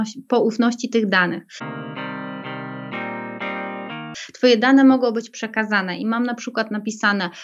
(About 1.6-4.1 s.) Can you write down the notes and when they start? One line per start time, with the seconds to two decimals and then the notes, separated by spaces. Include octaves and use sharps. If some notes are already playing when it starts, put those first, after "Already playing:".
Already playing: D2 C3 D#3 A#3
1.95 C2 C3 D#3 G3
2.44 C2 C3 D#3 G3
2.92 A#2 G3 C4 D#4
3.40 A#2 G3 C4 D#4
3.90 D#3 A#3